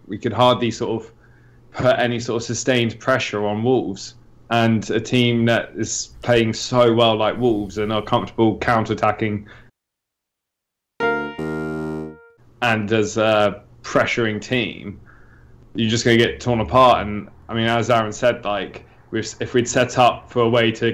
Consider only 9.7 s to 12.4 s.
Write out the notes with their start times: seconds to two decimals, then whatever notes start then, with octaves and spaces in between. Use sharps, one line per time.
11.00 D2 A#4 F5
11.38 D#2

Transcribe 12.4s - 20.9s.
and as a pressuring team, you're just going to get torn apart. And I mean, as Aaron said, like if we'd set up for a way to